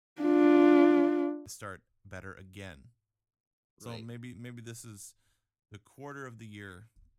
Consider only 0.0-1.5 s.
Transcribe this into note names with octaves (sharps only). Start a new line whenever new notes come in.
D4 F4